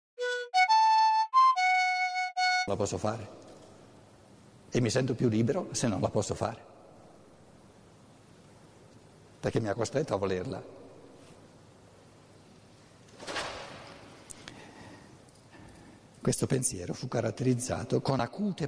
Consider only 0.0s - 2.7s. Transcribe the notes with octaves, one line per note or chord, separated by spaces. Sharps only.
B4
F#5
A5
C6
F#5
F#5